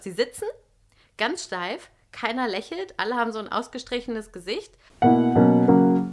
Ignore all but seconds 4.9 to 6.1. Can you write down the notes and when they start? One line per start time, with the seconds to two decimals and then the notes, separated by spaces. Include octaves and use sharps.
5.02 B2 A#3 E4 F#5
5.35 B2 F#3 A#3 C#4
5.68 C#3 F#3 A#3